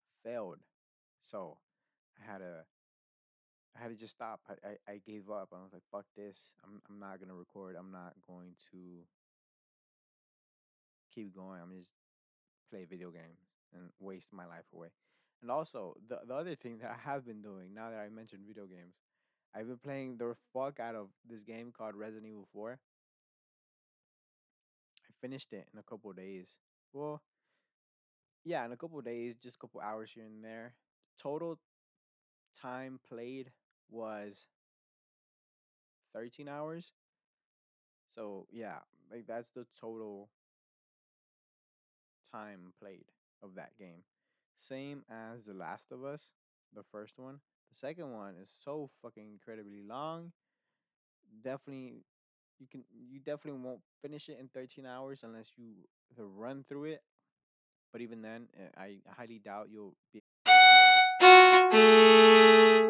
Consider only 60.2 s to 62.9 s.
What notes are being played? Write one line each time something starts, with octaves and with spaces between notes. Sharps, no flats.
F#5
F4 F#4
A3 G#4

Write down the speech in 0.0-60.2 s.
failed. So I had to I had to just stop. I, I, I gave up. I was like, fuck this. I'm I'm not gonna record. I'm not going to keep going. I'm just play video games and waste my life away. And also the the other thing that I have been doing now that I mentioned video games, I've been playing the fuck out of this game called Resident Evil 4. I finished it in a couple days. Well, yeah, in a couple days, just a couple hours here and there. Total time played was 13 hours. So yeah, Like that's the total time played of that game. Same as The Last of Us, the first one. The second one is so fucking incredibly long. Definitely you can you definitely won't finish it in 13 hours unless you run through it. But even then, eh, I highly doubt you'll be